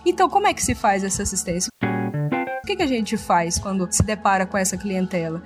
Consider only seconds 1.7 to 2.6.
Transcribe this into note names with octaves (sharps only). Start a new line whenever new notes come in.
A#2 G3 C#4 F#4 G#4
D3
C4 F4 B4 F5 G5 A5
C5 G5